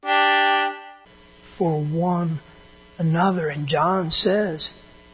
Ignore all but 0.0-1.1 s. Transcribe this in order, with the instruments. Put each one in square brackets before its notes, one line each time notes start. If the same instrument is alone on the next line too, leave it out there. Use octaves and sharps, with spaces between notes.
[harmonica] D4 G4